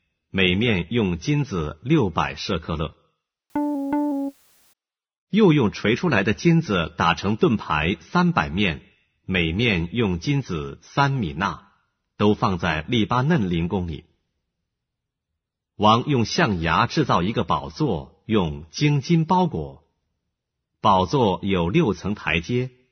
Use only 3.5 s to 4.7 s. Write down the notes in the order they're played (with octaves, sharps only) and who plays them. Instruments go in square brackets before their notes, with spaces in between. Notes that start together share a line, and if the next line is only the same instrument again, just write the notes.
[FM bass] D4
C#4
D4
C#4